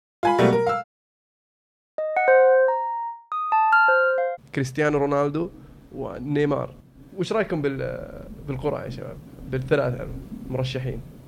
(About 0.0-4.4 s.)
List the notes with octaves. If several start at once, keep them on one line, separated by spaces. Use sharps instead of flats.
F4 G#5 B5
B2 F#3 G3 A3 A#3
A#4
F5 E6
D#5
F#5
C5
A#5
D#6
A5
F6
C5
F5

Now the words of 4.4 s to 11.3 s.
كريستيانو رونالدو ونيمار. وش رأيكم بال بالقرعة يا شباب؟ بالثلاثه المرشحين.